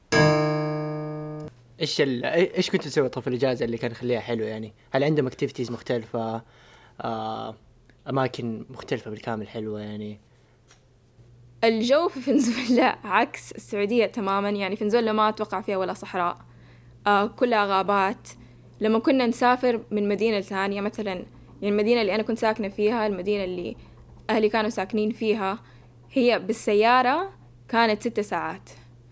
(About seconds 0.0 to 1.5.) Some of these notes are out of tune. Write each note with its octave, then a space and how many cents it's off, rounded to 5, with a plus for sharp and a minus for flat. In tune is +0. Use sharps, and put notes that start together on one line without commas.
D#3 -40 E4 +0